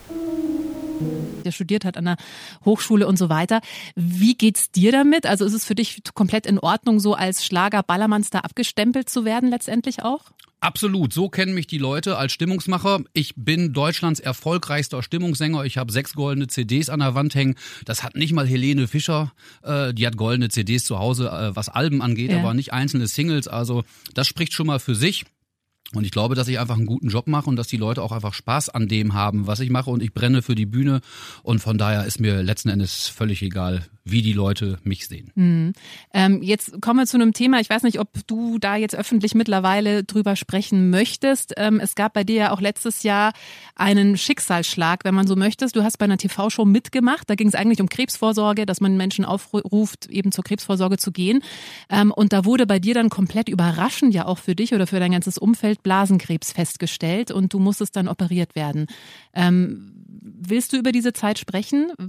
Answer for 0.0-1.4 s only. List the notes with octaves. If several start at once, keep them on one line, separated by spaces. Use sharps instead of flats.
E4
E4
D#4
C#4
C#4
D#4
D#4
D#3 B3
G#3